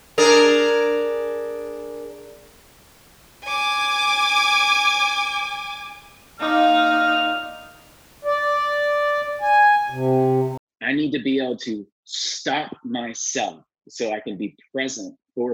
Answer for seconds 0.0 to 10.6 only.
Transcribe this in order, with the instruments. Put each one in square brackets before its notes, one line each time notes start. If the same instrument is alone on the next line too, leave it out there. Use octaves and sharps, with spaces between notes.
[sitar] D4 G#4 A#4
[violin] G#5 D6
[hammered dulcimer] A#3 F4 D5 [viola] D#4 [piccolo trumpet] F6
[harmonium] D5
G#5
C3